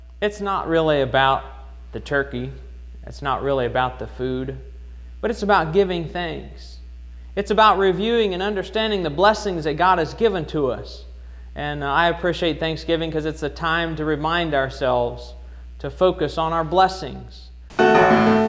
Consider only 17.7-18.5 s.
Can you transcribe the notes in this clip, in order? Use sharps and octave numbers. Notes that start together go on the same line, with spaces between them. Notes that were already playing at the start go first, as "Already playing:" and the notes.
A3 F#4
A1 F#4
A2
A3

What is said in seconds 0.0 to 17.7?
it's not really about the turkey, it's not really about the food, but it's about giving thanks. It's about reviewing and understanding the blessings that God has given to us. And uh, I appreciate Thanksgiving because it's a time to remind ourselves to focus on our blessings.